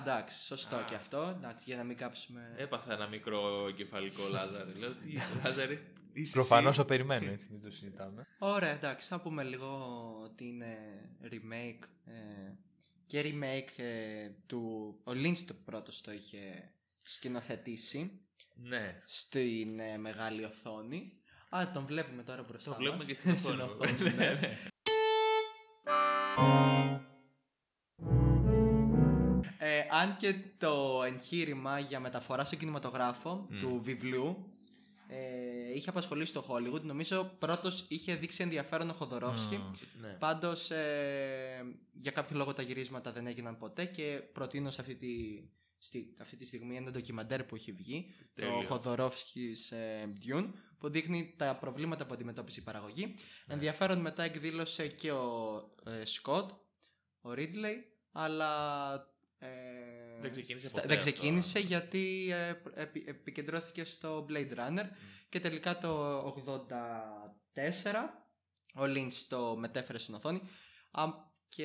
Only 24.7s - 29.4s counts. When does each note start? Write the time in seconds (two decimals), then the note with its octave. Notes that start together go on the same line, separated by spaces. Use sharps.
24.87 A4
25.87 G3 C4 D4 D5 D6 E6
26.37 C#3 C4 D#4 A#4 D#5 F5 C6
28.04 B1 A#2 D3 E3
28.48 C#3 A3
28.88 C2 D#3 F#3 B3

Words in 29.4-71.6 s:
Ε, αν και το εγχείρημα για μεταφορά στο κινηματογράφο Μμ. του βιβλίου ε, είχε απασχολήσει το Hollywood. Νομίζω πρώτος είχε δείξει ενδιαφέρον ο Χοδωρόφσκι. Μμμ. Ναι. Πάντως ε, για κάποιο λόγο τα γυρίσματα δεν έγιναν ποτέ και προτείνω σε αυτή τη, στη, αυτή τη στιγμή ένα ντοκιμαντέρ που έχει βγει Τέλειο. το Χοδωρόφσκης ε, Dune που δείχνει τα προβλήματα που αντιμετώπισε η παραγωγή. Ναι. Ενδιαφέρον μετά εκδήλωσε και ο ε, Σκοτ, ο Ρίτλεϊ αλλά ε, Δεν ξεκίνησε στα- ποτέ δεν αυτό. ξεκίνησε γιατί ε, επι- επικεντρώθηκε στο Blade Runner και τελικά το 84 ο Lynch το μετέφερε στην οθόνη Α, και